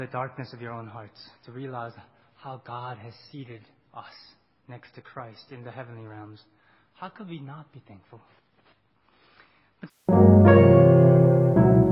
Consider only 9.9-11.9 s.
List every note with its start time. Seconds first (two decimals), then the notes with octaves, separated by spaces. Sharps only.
10.09 G2 F#3 G#3 A#3
10.45 C3 E3 F4 A#4 C#5
11.56 C#2 B2 F#3 E4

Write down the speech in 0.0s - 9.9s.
the darkness of your own hearts to realize how God has seated us next to Christ in the heavenly realms, how could we not be thankful? But